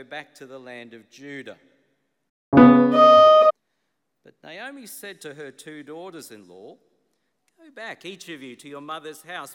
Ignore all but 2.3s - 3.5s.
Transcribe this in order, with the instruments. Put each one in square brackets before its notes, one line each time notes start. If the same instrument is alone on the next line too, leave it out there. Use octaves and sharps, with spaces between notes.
[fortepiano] C#3 B3
[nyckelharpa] D#5